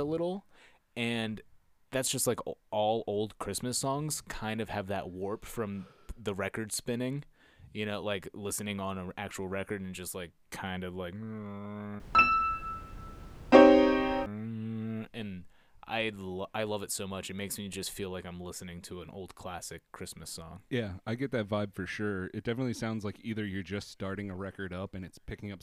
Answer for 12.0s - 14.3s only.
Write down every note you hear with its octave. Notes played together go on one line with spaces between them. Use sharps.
E6 E7
C4 D#4 G4 C#5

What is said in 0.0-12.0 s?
a little, and that's just like all old Christmas songs kind of have that warp from the record spinning. You know, like listening on an actual record and just like kind of like,